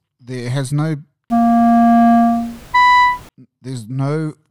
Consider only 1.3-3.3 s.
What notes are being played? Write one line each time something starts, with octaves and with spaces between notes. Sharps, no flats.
A#3
B5